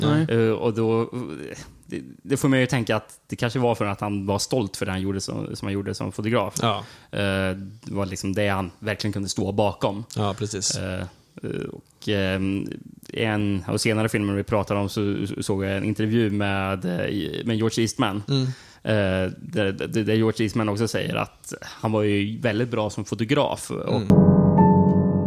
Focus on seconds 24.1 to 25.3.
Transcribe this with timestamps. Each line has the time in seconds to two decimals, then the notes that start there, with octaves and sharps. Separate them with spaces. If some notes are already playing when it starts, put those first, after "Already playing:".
Already playing: G1 F#2 C#3 E3
24.58 G1 F#2 C#3 E3 A5